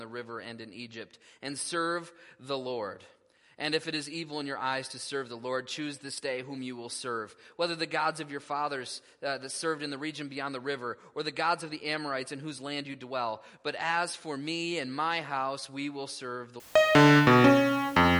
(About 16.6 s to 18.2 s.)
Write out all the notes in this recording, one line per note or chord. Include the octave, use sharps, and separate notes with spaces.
D#5
D3
B2
C#4
F2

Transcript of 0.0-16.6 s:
the river and in Egypt, and serve the Lord. And if it is evil in your eyes to serve the Lord, choose this day whom you will serve, whether the gods of your fathers uh, that served in the region beyond the river, or the gods of the Amorites in whose land you dwell. But as for me and my house, we will serve the